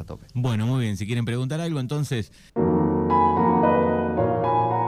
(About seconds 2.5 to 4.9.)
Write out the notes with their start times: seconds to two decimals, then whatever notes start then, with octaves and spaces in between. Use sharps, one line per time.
2.56 F2 D#3 F#3 A#3
3.10 G#5 B5
3.36 F2 D#3 F#3 A#3 F#5 A#5
3.63 B4 D#5
4.17 A#2 F3 A#3 C#5 F5
4.44 G#5 B5
4.71 F#5 A#5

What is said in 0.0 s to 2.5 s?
tope. Bueno, muy bien. Si quieren preguntar algo, entonces